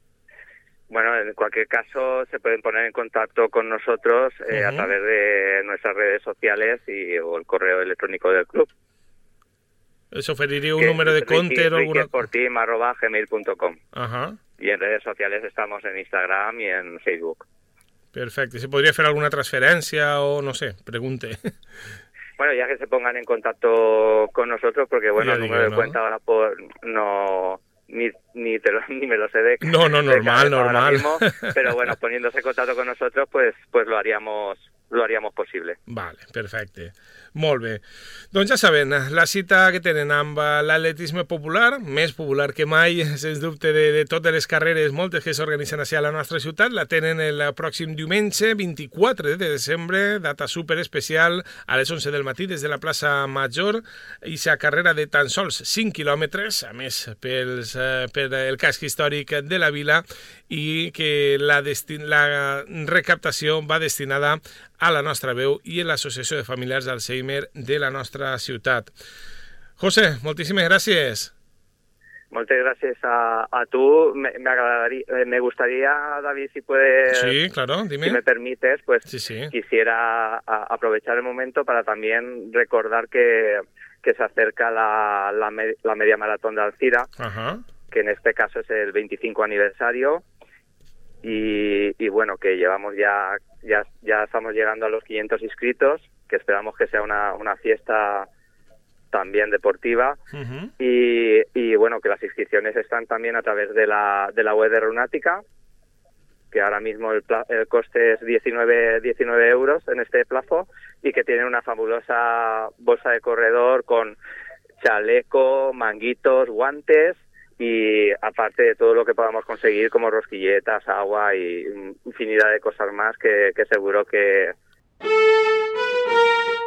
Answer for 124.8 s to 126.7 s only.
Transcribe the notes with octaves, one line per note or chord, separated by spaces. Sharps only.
A4
B4
A#4